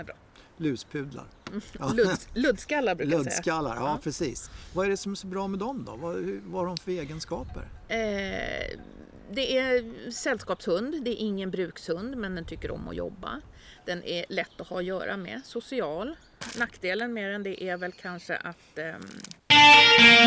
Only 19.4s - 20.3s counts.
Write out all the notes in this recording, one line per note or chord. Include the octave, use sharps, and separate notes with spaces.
D4
A#4
A#3